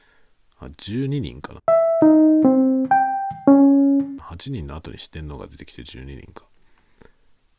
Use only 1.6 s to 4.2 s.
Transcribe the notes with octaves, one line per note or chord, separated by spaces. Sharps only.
E5
D#4
C4
G5
C#4